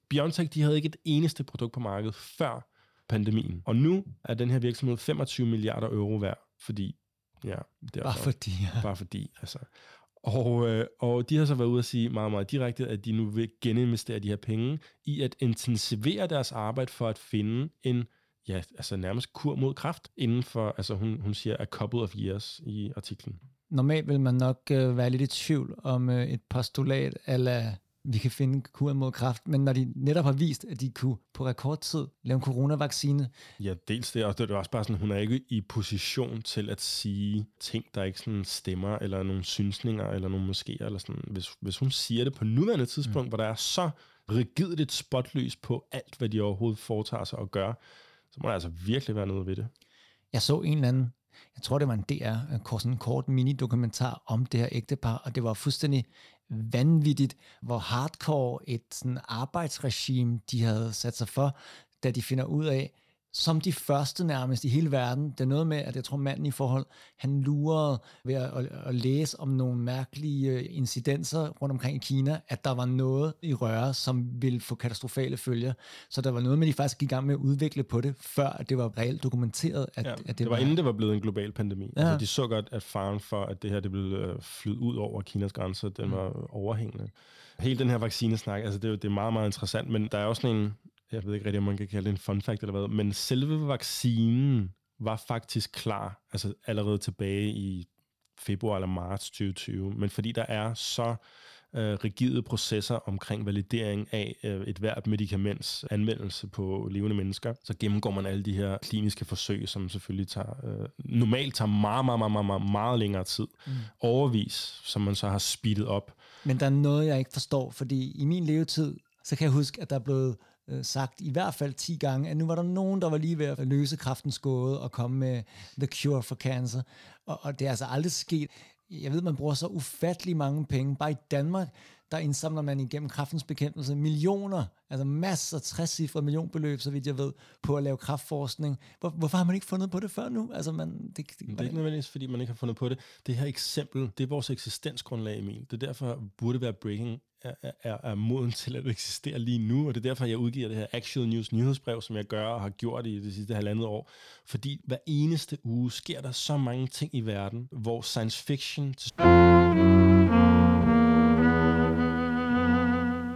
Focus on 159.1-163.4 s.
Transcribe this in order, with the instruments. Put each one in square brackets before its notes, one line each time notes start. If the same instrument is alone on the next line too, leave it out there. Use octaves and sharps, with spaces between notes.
[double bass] F2 [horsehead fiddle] F4
[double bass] F#2 [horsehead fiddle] E4
[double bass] F2 [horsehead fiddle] A#3
[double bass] E2 [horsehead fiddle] A#3
[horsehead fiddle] B3
B3
[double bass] F2